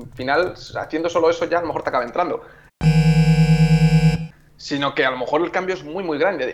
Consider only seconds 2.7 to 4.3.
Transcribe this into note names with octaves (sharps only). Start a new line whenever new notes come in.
G1 D#3 E3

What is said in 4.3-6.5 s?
sino que a lo mejor el cambio es muy muy grande.